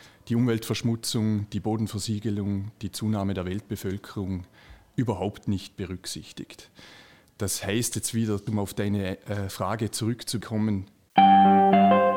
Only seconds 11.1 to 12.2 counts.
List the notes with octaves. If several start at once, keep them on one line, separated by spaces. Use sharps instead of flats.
G2 G5
G3
G2 F5
C5